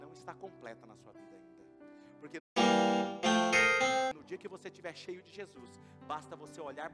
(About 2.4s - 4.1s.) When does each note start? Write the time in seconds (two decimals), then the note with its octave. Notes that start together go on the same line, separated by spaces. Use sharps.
2.57 E3 G3 A#3
3.23 F3 A3 G5
3.53 A4 A#4 C5 D#6
3.81 C4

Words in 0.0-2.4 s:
não está completa na sua vida ainda. Porque